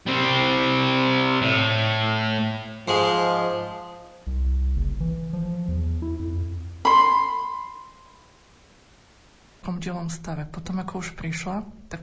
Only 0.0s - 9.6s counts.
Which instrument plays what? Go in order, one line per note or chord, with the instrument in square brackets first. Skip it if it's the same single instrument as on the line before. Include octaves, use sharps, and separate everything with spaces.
[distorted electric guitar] G3 C4
A2
[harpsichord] G#2 G#3 [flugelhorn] F3
[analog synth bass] C2
F#1
E3
F3
E2
E4
F2
[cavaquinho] B5 C6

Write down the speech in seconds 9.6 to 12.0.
takom dielom stave. Potom ako už prišla, tak